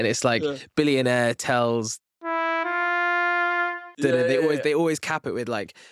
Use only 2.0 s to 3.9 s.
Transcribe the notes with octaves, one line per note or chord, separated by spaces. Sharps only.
E4
F4